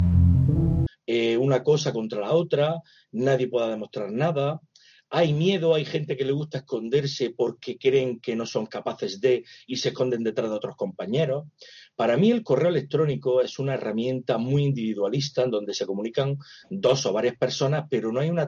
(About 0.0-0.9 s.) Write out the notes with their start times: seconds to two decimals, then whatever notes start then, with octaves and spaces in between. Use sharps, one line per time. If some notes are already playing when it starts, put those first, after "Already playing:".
Already playing: F2
0.14 C3
0.35 C3
0.48 D3
0.55 E1 E3